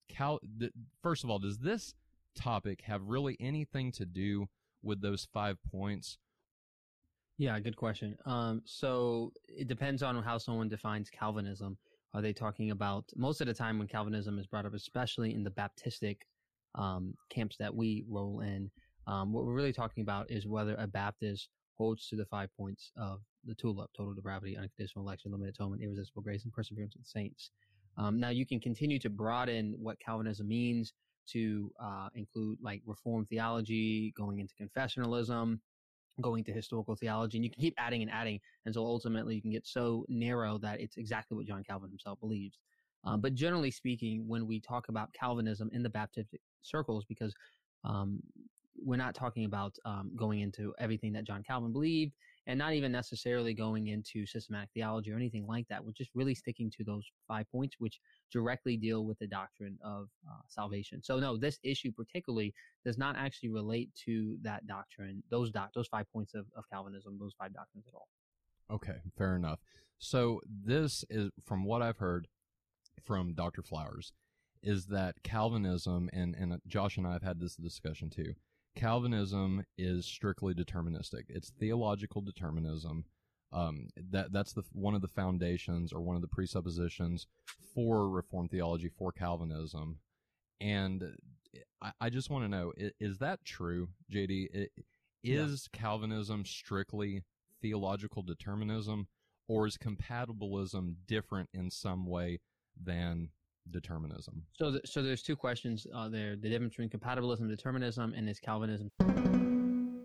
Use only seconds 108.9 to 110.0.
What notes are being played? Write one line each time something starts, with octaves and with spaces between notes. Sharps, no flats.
F#3
C4
B3
F#3
B3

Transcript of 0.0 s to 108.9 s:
Cal, th- first of all, does this topic have really anything to do with those five points? Yeah, good question. Um, so it depends on how someone defines Calvinism. Are they talking about most of the time when Calvinism is brought up, especially in the Baptistic um, camps that we roll in? Um, what we're really talking about is whether a Baptist holds to the five points of the tulip: total depravity, unconditional election, limited atonement, irresistible grace, and perseverance of the saints. Um, now you can continue to broaden what Calvinism means to uh, include like Reformed theology, going into confessionalism, going to historical theology, and you can keep adding and adding until ultimately you can get so narrow that it's exactly what John Calvin himself believes. Um, but generally speaking, when we talk about Calvinism in the Baptist circles, because um, we're not talking about um, going into everything that John Calvin believed and not even necessarily going into systematic theology or anything like that. We're just really sticking to those five points, which directly deal with the doctrine of uh, salvation. So, no, this issue particularly does not actually relate to that doctrine, those doc, those five points of, of Calvinism, those five doctrines at all. Okay, fair enough. So, this is from what I've heard from Dr. Flowers is that Calvinism, and, and Josh and I have had this discussion too Calvinism is strictly deterministic. It's theological determinism. Um, that that's the one of the foundations or one of the presuppositions for Reformed theology for Calvinism. And I, I just want to know: is, is, that true, JD? Is yeah. Calvinism strictly theological determinism, or is compatibilism different in some way than determinism. So, so there's two questions uh, there: the difference between compatibilism, determinism, and is Calvinism